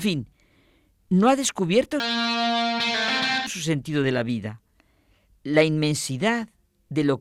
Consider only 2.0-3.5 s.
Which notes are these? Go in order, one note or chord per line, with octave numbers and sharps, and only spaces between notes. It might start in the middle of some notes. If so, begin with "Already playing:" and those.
Already playing: A#3
A#3
A3
C4
C4